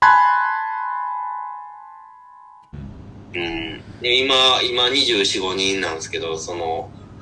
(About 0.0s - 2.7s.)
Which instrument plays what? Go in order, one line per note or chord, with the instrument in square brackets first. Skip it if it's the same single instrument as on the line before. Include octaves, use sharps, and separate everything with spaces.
[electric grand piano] G#5 A5 B5 C6 F#6 G#6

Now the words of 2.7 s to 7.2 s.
うんうん。で、今、今24、5人なんですけど、その、